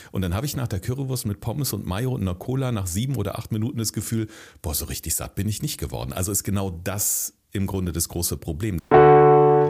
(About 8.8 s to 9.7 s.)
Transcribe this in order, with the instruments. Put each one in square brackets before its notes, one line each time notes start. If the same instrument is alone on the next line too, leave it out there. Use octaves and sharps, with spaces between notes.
[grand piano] D3 F#4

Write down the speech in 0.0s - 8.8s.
Und dann habe ich nach der Currywurst mit Pommes und Mayo und einer Cola nach sieben oder acht Minuten das Gefühl, boah, so richtig satt bin ich nicht geworden. Also ist genau das im Grunde das große Problem.